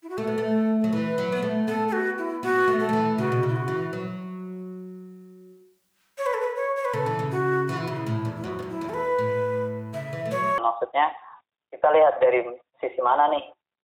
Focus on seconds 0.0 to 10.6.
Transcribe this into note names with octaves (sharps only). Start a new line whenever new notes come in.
E4
F#4
A3 A4
B3
A3
F#3 A4
E3 B4
F#3
B3
A3
B3 A4
A4
F#4
E4
B3 F#4
A3
A4
F#3
E3
C#3 F#4
B2
C#3
E4
F#4
E3
F#3
C#5
B4
A4
B4
C#5
C#5
B4
C#3 A4
E3
C#3
F#4
E3 F#4
E4
C#3
E4
A2
E2
E4
F#2 F#4
E2
F#2
E4
E2
A4
B4
A2
C#3 E5
E3
A3
F#3 C#5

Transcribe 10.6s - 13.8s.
Maksudnya kita lihat dari sisi mana nih?